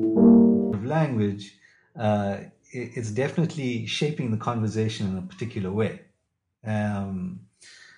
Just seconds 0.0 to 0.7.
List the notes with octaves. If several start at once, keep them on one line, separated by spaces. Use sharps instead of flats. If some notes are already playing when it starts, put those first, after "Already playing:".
Already playing: A2
G3 A#3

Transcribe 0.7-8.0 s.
of language, uh, it's definitely shaping the conversation in a particular way. Um,